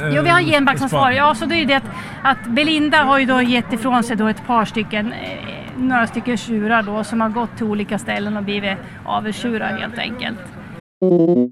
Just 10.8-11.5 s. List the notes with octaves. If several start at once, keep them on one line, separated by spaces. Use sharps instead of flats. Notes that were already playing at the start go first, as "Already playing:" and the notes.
F#3
F3
E3
F3
B2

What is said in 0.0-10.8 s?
eh, Jo, vi har en genbanksansvarig. span- Ja, så det är ju det att, att Belinda har ju då gett ifrån sig då ett par stycken, eh, några stycken tjurar då som har gått till olika ställen och blivit avelstjurar helt enkelt.